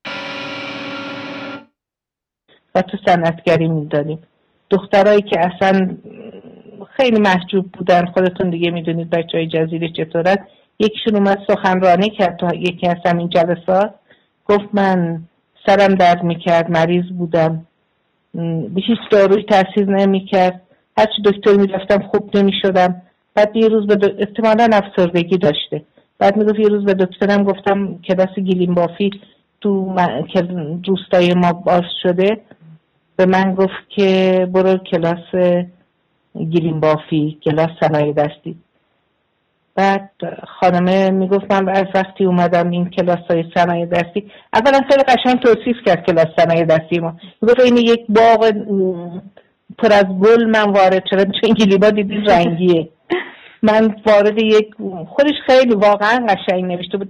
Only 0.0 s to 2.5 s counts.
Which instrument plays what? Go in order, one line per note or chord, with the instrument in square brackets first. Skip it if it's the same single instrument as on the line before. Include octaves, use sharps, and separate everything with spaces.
[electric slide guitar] A#3 C#4 D4 G4 A#4 B4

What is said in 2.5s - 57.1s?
و تو سندگری می‌دادیم دخترایی که اصلا خیلی محجوب بودن خودتون دیگه می‌دونید بچه های جزیره چطورت یکیشون اومد سخنرانی کرد تو یکی از همین جلسات. گفت من سرم درد می‌کرد مریض بودم. به هیچ داروی تاثیر نمی‌کرد. هرچی دکتر می‌رفتم خوب نمی‌شدم. بعد یه روز به دو... احتمالا افسردگی داشته. بعد می‌گفت یه روز به دکترم گفتم کلاس گیلیم بافی تو روستای ما باز شده. به من گفت که برو کلاس گیلیم بافی کلاس صنایع دستی. بعد خانمه می‌گفت من از وقتی اومدم این کلاس های صنایع دستی اولا خیلی قشنگ توصیف کرد کلاس صنایع دستی ما. می‌گفت این یک باغ پر از گل من وارد شدم چون گلیبا دیدی رنگیه. من وارد یک خودش خیلی واقعا قشنگ نوشته بود.